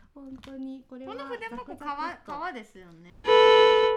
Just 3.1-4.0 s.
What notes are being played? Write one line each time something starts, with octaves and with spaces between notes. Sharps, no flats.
A4 B4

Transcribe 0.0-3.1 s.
本当にこれはこの筆箱ザクザク革と革ですよね。